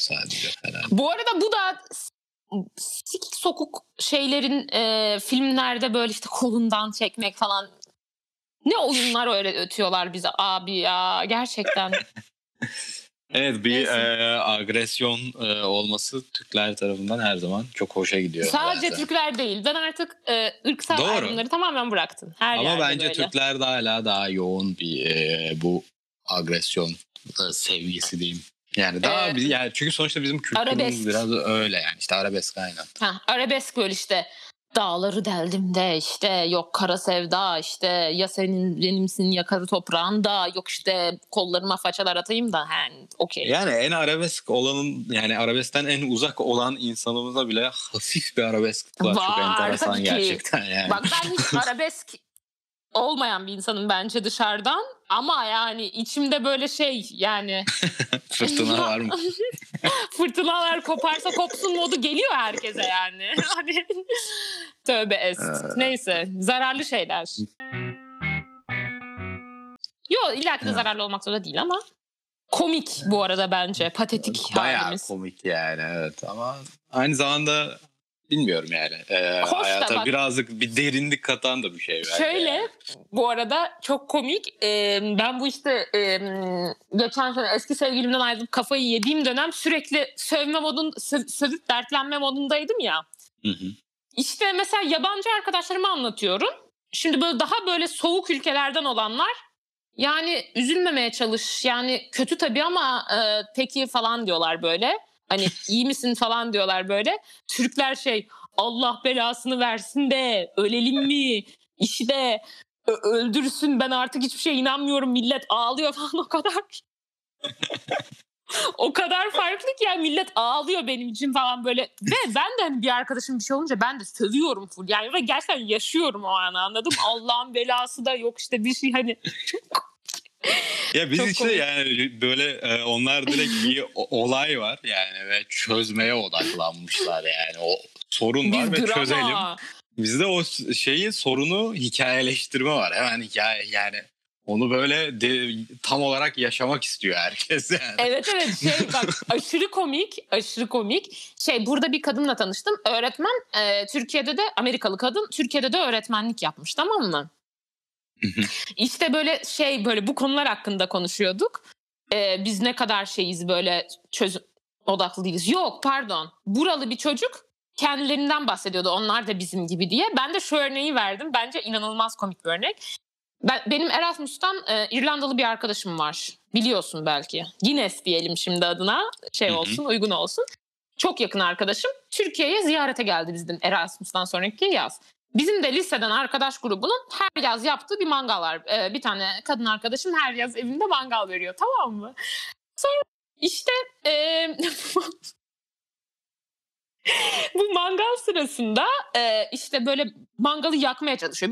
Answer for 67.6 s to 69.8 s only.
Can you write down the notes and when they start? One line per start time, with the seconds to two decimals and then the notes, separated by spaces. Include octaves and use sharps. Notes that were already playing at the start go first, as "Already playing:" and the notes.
Already playing: C4
67.72 B1 B2 F#3
68.21 D#2 D#3 G3
68.69 B1 B2 G3 B3
68.85 B3
69.01 B3
69.17 F#2 F#3